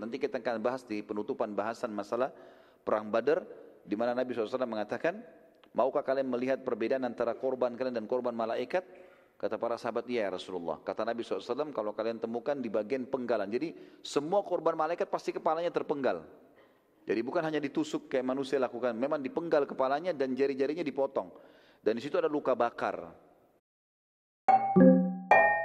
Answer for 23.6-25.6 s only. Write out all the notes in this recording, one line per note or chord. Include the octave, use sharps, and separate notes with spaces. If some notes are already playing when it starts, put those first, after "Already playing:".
G5
F#3 C4
E5 G#5